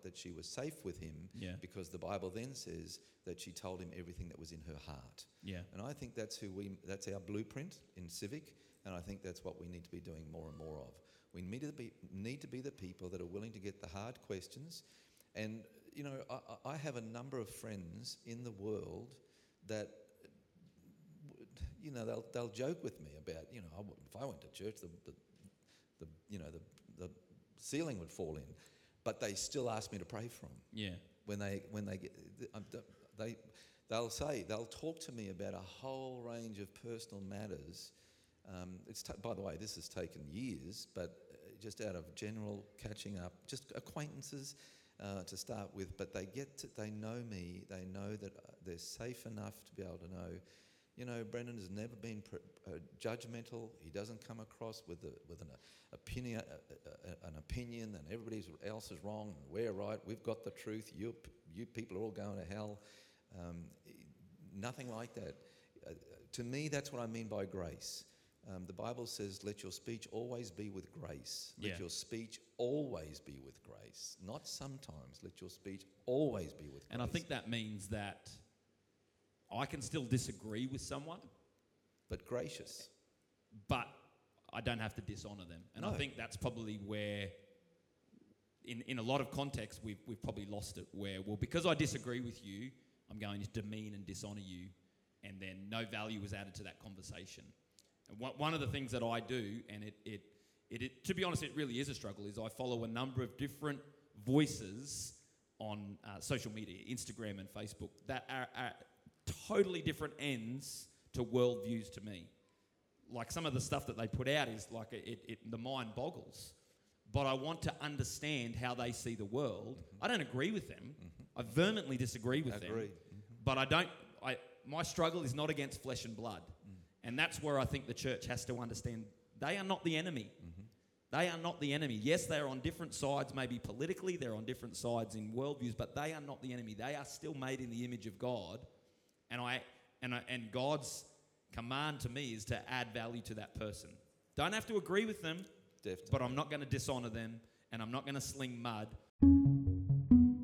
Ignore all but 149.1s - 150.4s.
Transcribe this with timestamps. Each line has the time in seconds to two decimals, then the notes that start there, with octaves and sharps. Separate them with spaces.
149.22 E2 C#4
149.45 C#3
149.67 F#2
149.89 C#3
150.11 E2 B3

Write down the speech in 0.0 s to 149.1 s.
that she was safe with him, Yeah. because the Bible then says that she told him everything that was in her heart. Yeah. And I think that's who we that's our blueprint in civic, and I think that's what we need to be doing more and more of. We need to be need to be the people that are willing to get the hard questions. And, you know, I, I have a number of friends in the world that, you know, they'll, they'll joke with me about, you know, if I went to church, the, the, the you know, the ceiling would fall in. But they still ask me to pray for them Yeah. when they when they get um, they they'll say they'll talk to me about a whole range of personal matters. Um, it's ta- by the way, this has taken years, but uh, just out of general catching up, just acquaintances uh, to start with. But they get to, they know me. They know that uh, they're safe enough to be able to know. You know, Brendan has never been pr- uh, judgmental. He doesn't come across with a, with an opinion, uh, an opinion, and everybody else is wrong, we're right. We've got the truth. You, p- you people are all going to hell. Um, nothing like that. Uh, to me, that's what I mean by grace. Um, the Bible says, "Let your speech always be with grace." Let Yeah. your speech always be with grace, not sometimes. Let your speech always be with. Grace. And I think that means that I can still disagree with someone, but gracious. but I don't have to dishonor them. And I think that's probably where, in, in a lot of contexts, we've, we've probably lost it. Where, well, because I disagree with you, I'm going to demean and dishonor you, and then no value is added to that conversation. And one, one of the things that I do, and it, it, it, it, to be honest, it really is a struggle, is I follow a number of different voices on uh, social media, Instagram and Facebook, that are, are totally different ends to worldviews to me like some of the stuff that they put out is like it, it, the mind boggles. But I want to understand how they see the world. I don't agree with them. I vehemently disagree with them. Agreed. But I don't. I my struggle is not against flesh and blood, and that's where I think the church has to understand they are not the enemy. They are not the enemy. Yes, they are on different sides, maybe politically, they're on different sides in worldviews, but they are not the enemy. They are still made in the image of God, and I and I, and God's command to me is to add value to that person. Don't have to agree with them, Definitely. but I'm not going to dishonor them, and I'm not going to sling mud.